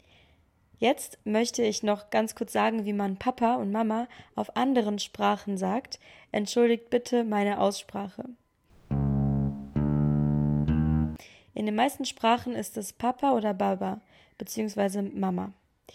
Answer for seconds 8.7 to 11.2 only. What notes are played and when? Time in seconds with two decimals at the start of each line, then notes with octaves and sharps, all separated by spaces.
8.91 C#2
9.76 D2
10.68 D#2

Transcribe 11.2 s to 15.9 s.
In den meisten Sprachen ist es Papa oder Baba beziehungsweise Mama.